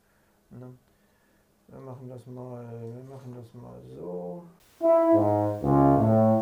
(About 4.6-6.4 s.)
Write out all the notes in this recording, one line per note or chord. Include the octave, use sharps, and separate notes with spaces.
E4
G#2
C#2
A2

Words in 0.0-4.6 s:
Ne? Wir machen das mal, wir machen das mal so